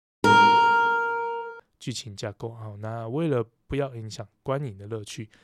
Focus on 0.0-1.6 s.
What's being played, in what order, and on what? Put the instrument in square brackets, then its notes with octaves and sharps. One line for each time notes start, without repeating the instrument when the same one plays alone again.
[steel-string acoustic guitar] A#4